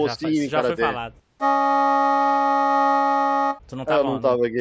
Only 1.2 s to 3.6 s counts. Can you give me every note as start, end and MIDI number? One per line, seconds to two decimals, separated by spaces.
1.41 3.51 61
1.41 3.51 75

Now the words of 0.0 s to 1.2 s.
mocinho em já foi karatê. falado.